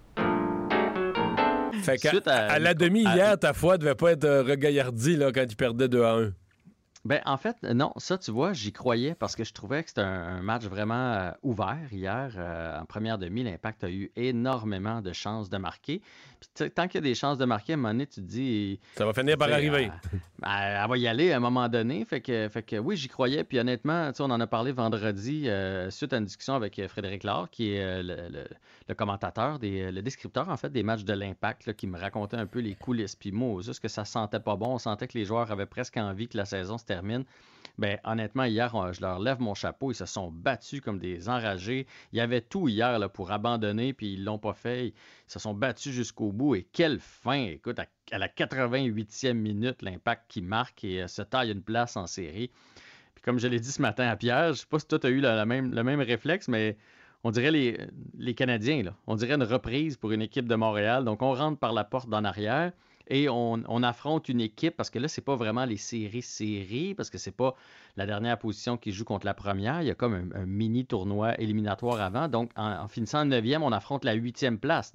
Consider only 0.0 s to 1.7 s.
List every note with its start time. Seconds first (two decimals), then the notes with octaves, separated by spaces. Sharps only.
0.17 G2 A#2 F3 A3
0.70 G3 A3 C#4 D#4 F#4 G#4
0.96 F#3
1.15 A#1 A2 A#4
1.37 B3 C4 D4 G#4 A4 E5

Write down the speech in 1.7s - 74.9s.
Fait à, la demi hier, ta foi devait pas être regaillardie là, quand ils perdaient 2 à 1. Ben, en fait, non, ça, tu vois, j'y croyais parce que je trouvais que c'était un, match vraiment euh, ouvert hier. Euh, en première demi, l'Impact a eu énormément de chances de marquer. Puis, tant qu'il y a des chances de marquer, à un moment donné, tu te dis. Ça va finir par arriver. Euh, ben, elle, va y aller à un moment donné. Fait que, fait que oui, j'y croyais. Puis, honnêtement, on en a parlé vendredi suite à une discussion avec Frédéric Laure, qui est le, commentateur, des, le descripteur, en fait, des matchs de l'Impact, qui me racontait un peu les coulisses. Puis, moi, juste que ça sentait pas bon. On sentait que les joueurs avaient presque envie que la saison se termine. Ben, honnêtement, hier, je leur lève mon chapeau. Ils se sont battus comme des enragés. Il y avait tout hier pour abandonner, puis ils l'ont pas fait. Ils se sont battus jusqu'au bout. Et quelle fin! Écoute, à, la 88e minute, l'impact qui marque et euh, se taille une place en série. Puis comme je l'ai dit ce matin à Pierre, je sais pas si toi tu eu le même réflexe, mais on dirait les, les Canadiens, on dirait une reprise pour une équipe de Montréal. Donc on rentre par la porte d'en arrière. Et on, affronte une équipe, parce que là, c'est pas vraiment les séries-séries, parce que c'est pas la dernière position qui joue contre la première. Il y a comme un, mini tournoi éliminatoire avant. Donc, en, finissant en 9e, on affronte la huitième place.